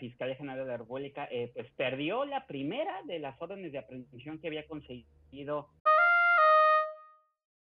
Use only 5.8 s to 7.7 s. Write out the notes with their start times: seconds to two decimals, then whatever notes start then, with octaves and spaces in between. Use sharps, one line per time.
5.86 D#5
5.98 F5
6.38 D#5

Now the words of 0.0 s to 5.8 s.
Fiscalía General de la República eh, pues perdió la primera de las órdenes de aprehensión que había conseguido